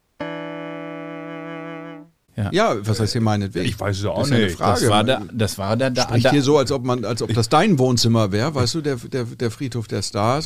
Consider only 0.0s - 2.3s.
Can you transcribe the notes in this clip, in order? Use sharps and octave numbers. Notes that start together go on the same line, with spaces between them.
E3 D4